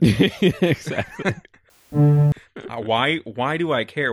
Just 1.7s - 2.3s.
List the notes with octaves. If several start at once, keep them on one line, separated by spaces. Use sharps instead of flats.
D3